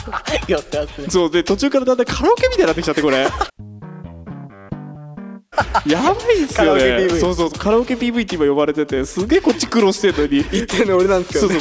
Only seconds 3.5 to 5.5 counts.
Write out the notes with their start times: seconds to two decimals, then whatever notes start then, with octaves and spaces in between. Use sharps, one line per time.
3.59 G#2
3.82 D#3 F#3
4.04 E2
4.27 C#3 F3 G#3
4.49 G2
4.71 D3 G3 B3
4.95 D3
5.17 G3 A#3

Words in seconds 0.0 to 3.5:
そうで途中からだんだんカラオケみたいになってきちゃってこれ。